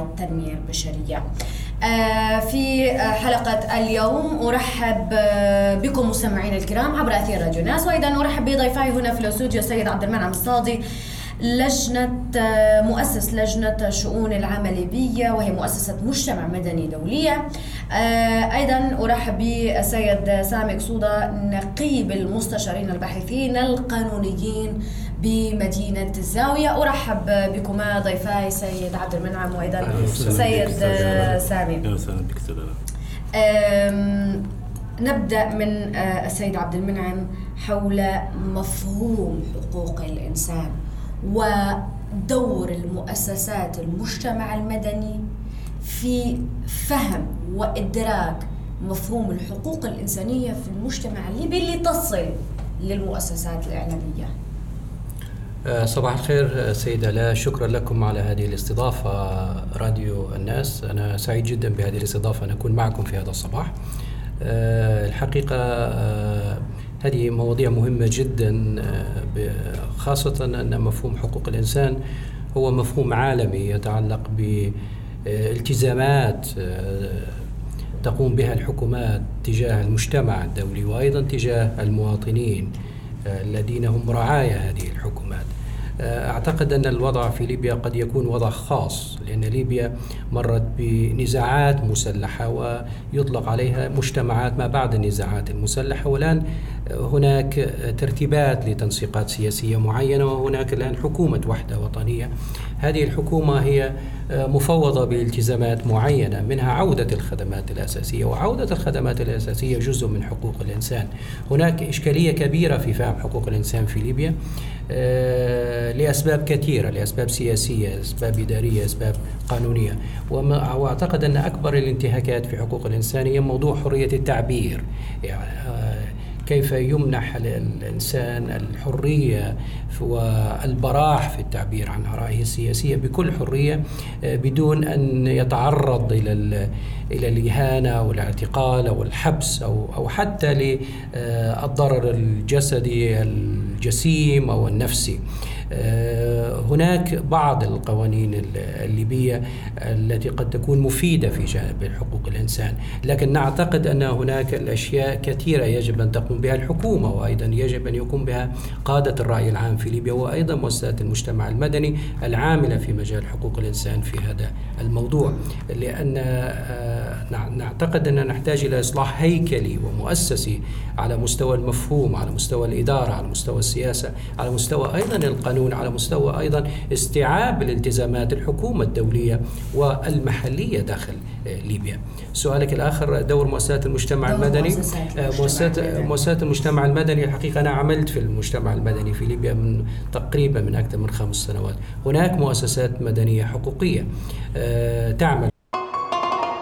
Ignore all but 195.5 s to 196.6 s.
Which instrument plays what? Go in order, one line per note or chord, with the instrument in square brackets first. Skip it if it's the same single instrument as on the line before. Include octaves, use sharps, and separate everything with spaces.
[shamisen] F#4 [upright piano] C6
[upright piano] C#6
[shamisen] F4 [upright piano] C6
[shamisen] F4
[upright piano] C6
[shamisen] F#4
[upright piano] A#5
[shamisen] F4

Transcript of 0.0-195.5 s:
التنمية البشرية. آه، في حلقة اليوم أرحب بكم مستمعين الكرام عبر أثير راديو ناس. وأيضا أرحب بضيفي هنا في الأستوديو السيد عبد المنعم الصادي لجنة مؤسس لجنة شؤون العامة الليبية وهي مؤسسة مجتمع مدني دولية. آه، أيضا أرحب بالسيد سامي قصودة نقيب المستشارين الباحثين القانونيين بمدينة الزاوية. أرحب بكما ضيفاي سيد عبد المنعم وأيضا سيد سامي. أهلا وسهلا بك نبدأ من آه، السيد عبد المنعم حول مفهوم حقوق الإنسان ودور المؤسسات المجتمع المدني في فهم وإدراك مفهوم الحقوق الإنسانية في المجتمع الليبي اللي تصل للمؤسسات الإعلامية. صباح الخير آه، سيدة. لا شكرا لكم على هذه الاستضافة راديو الناس. أنا سعيد جدا بهذه الاستضافة أن أكون معكم في هذا الصباح. آه، الحقيقة هذه مواضيع مهمة جدا خاصة أن مفهوم حقوق الإنسان هو مفهوم عالمي يتعلق بالتزامات تقوم بها الحكومات تجاه المجتمع الدولي وأيضا تجاه المواطنين الذين هم رعايا هذه الحكومات. أعتقد أن الوضع في ليبيا قد يكون وضع خاص لأن ليبيا مرت بنزاعات مسلحة ويطلق عليها مجتمعات ما بعد النزاعات المسلحة. والآن هناك ترتيبات لتنسيقات سياسية معينة وهناك الآن حكومة وحدة وطنية. هذه الحكومة هي مفوضة بالتزامات معينة منها عودة الخدمات الأساسية. وعودة الخدمات الأساسية جزء من حقوق الإنسان. هناك إشكالية كبيرة في فهم حقوق الإنسان في ليبيا. آه، لأسباب كثيرة لأسباب سياسية أسباب إدارية أسباب قانونية. وأعتقد أن أكبر الانتهاكات في حقوق الإنسان هي موضوع حرية التعبير. يعني كيف يمنح الإنسان الحرية والبراح في التعبير عن آرائه السياسية بكل حرية آه، بدون أن يتعرض إلى إلى الإهانة أو الاعتقال أو الحبس أو أو حتى للضرر الجسدي الجسيم أو النفسي. آه، هناك بعض القوانين الليبية التي قد تكون مفيدة في جانب حقوق الإنسان لكن نعتقد أن هناك الأشياء كثيرة يجب أن تقوم بها الحكومة وأيضا يجب أن يقوم بها قادة الرأي العام في ليبيا وأيضا مؤسسات المجتمع المدني العاملة في مجال حقوق الإنسان في هذا الموضوع. لأن آه، نعتقد أننا نحتاج إلى إصلاح هيكلي ومؤسسي على مستوى المفهوم على مستوى الإدارة على مستوى السياسة على مستوى أيضا القانون على مستوى أيضا استيعاب الالتزامات الحكومة الدولية والمحلية داخل آه، ليبيا. سؤالك الآخر دور مؤسسات المجتمع دور المدني؟ مؤسسات مؤسسات المجتمع المدني الحقيقة أنا عملت في المجتمع المدني في ليبيا من تقريبا من أكثر من خمس سنوات. هناك مؤسسات مدنية حقوقية آه، تعمل